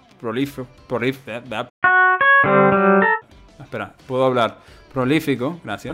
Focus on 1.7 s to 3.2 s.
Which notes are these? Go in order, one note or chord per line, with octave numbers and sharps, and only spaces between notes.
F#4
C#5
D3 G3 C4
F#3 G3
A4 A#5